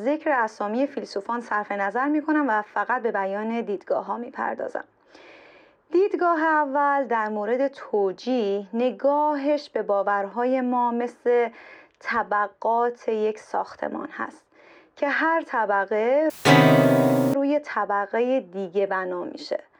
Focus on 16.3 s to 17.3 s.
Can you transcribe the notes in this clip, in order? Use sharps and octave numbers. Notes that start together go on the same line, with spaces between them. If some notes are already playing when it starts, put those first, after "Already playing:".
C3 D#3 B3 C#4 E4 B5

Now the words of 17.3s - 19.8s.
روی طبقه دیگه بنا میشه